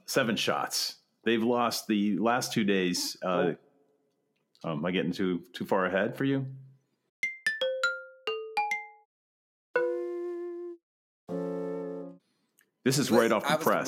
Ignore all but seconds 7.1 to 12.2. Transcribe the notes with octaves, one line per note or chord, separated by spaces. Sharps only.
C7
A6
C5
F6
A4
G#5
C7
F4 B4
F3 C#4 A4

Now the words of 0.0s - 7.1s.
seven shots. They've lost the last two days. Uh, um, am I getting too too far ahead for you?